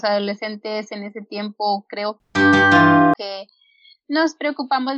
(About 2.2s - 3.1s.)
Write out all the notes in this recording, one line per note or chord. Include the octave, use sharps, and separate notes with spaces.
G2 G4
G2 G4
E3 F4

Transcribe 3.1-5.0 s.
que nos preocupamos